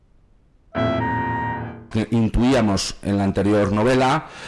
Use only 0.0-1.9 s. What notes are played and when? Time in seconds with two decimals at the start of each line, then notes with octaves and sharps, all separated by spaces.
0.75 D#1 A1 F2 E5
1.00 A#5